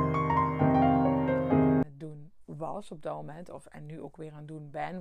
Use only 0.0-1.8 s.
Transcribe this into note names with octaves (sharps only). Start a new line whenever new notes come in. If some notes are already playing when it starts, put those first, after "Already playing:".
Already playing: F2 C3 D#3 C6
C#6
A#5
C6
F2 C3 D#3 G5
G5
F5
C#5
C5
F2 C3 D#3 G#4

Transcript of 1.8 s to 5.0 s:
het doen was op dat moment. Of, en nu ook weer aan het doen ben.